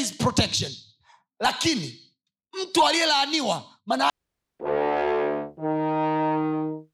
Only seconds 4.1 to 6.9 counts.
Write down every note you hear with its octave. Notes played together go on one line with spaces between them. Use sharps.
D2
D#3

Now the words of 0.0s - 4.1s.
is protection. Lakini mtu aliyelaaniwa maana